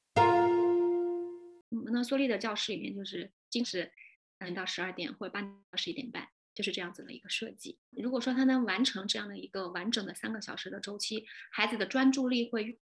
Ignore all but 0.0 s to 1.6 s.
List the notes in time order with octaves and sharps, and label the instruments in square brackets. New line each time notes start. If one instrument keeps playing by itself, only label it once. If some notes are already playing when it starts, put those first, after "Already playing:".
[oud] F4 A#4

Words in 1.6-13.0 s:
嗯，那梭利的教室里面就是坚持嗯到十二点或者八到十一点半，就是这样子的一个设计。如果说他能完成这样的一个完整的三个小时的周期，孩子的专注力会